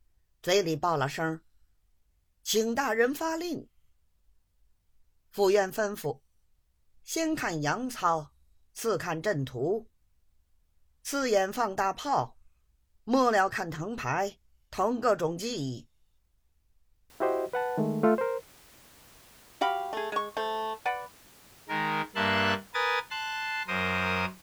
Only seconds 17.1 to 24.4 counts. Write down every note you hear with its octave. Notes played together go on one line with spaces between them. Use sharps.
E4 F#4 G4 C5 D#5
B4 F#5 A5
D#3 G#3 A3
A3 F4 A4
A#4 C5
F#4 G4 F5 B5
A3 G#4
G#3 C#6
A3 C5
B4 D5 F#5 B5
D#3 G#3 A#4
G2 A#3 E5 A5 C6 F#6
A#4 B4 G#5 D#6 A6
A5 C6 F#6
F#2 A#4 C5 D#6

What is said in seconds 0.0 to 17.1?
嘴里报了声：“请大人发令。”府院吩咐：“先看洋操，次看阵图，次眼放大炮，末了看藤牌，腾各种技艺。”